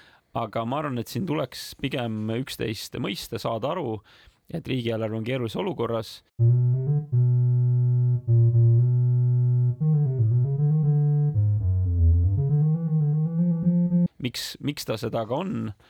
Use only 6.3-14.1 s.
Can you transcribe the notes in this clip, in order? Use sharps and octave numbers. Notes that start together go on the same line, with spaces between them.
A#2
B2
C3
D3
B2
A#2
A#2
B2
D#3
D3
C3
A2
B2
C#3
D3
D#3
D3
G#2
F#2
F2
E2
F2
G2
C#3
D3
D#3
E3
D#3
D3
D#3
E3
F3
E3
F3
F3